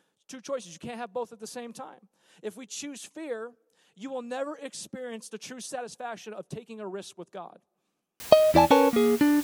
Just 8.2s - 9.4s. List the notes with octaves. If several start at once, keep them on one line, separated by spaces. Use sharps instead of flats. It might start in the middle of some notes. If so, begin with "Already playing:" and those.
D#5
E2 E4 D5 G#5 A5
C#4 A#4 B4 C#5 G#5 A5
A#3 G#4
D4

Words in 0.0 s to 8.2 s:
Two choices. You can't have both at the same time. If we choose fear, you will never experience the true satisfaction of taking a risk with God.